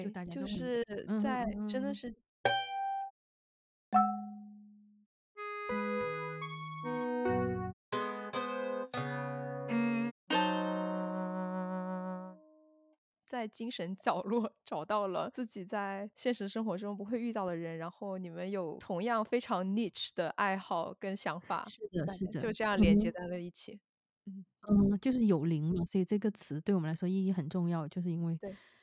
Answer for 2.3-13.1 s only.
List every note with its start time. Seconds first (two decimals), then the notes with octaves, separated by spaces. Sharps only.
2.45 G5
3.93 G#3 F#5 E6
5.38 G#4
5.69 G#3 B4
6.00 D#3
6.41 C#6
6.85 B3 D#4
7.25 A#1 F#2 F#4
7.92 G#3 B3 A4
8.33 G#3 B3 C5
8.94 C#3 B3
9.69 A#3
10.30 F#3 D#4 C5 A5